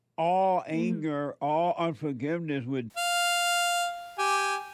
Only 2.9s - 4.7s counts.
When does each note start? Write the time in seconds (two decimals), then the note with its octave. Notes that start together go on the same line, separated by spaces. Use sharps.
2.97 F5
4.18 G4 G#5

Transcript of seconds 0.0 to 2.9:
all Mm-hmm. anger, all unforgiveness would